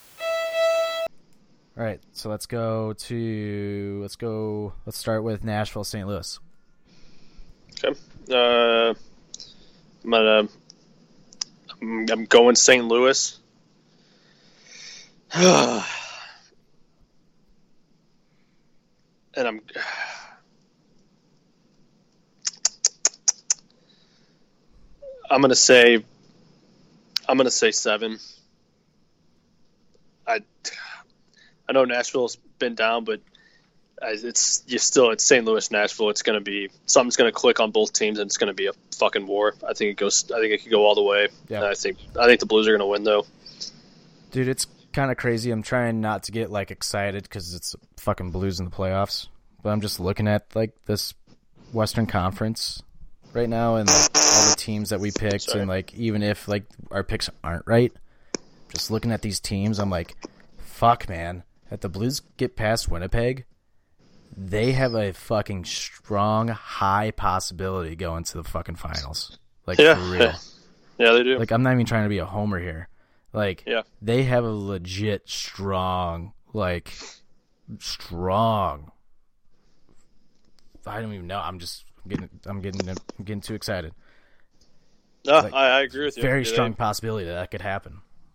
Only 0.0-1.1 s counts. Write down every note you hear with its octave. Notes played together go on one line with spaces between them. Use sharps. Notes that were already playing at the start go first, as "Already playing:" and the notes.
E5
E5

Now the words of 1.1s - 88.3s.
All right, so let's go to let's go let's start with Nashville, St. Louis. Okay. Uh, I'm gonna. I'm, I'm going St. Louis. and I'm. I'm gonna say. I'm gonna say seven. I. I know Nashville's been down, but it's you still it's St. Louis, Nashville. It's to be something's going to click on both teams, and it's going to be a fucking war. I think it goes. I think it could go all the way. Yeah. And I think I think the Blues are going to win though. Dude, it's kind of crazy. I'm trying not to get like excited because it's fucking Blues in the playoffs, but I'm just looking at like this Western Conference right now and like, all the teams that we picked, Sorry. and like even if like our picks aren't right, just looking at these teams, I'm like, fuck, man. If the Blues get past Winnipeg, they have a fucking strong, high possibility going to the fucking finals. Like Yeah. for real. Yeah, they do. Like I'm not even trying to be a homer here. Like Yeah. they have a legit strong, like strong. I don't even know. I'm just getting. I'm getting. I'm getting too excited. no, like, I, I agree with you. Very Yeah, strong they- possibility that that could happen.